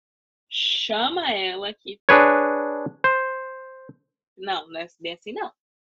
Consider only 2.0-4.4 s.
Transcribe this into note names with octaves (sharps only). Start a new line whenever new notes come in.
D4 G#4 B4 C#5
C5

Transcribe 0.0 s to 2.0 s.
Chama ela aqui.